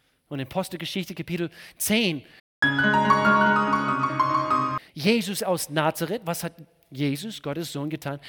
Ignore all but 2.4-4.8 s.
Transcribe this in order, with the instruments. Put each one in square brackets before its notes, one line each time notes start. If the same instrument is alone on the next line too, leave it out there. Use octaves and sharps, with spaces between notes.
[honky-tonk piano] C#3 G#6
G#3 F#6
A#5
G#3
C#6
G#3 F6
F#6
G#3
D#6
C#3
C#6
C3 D#6
C#6
D#4
C6
D#4
C#6
C3 D#6